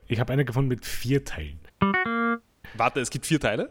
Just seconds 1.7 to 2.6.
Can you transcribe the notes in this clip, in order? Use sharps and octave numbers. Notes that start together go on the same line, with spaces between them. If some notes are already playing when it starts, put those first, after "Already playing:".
G3
F#4
A#3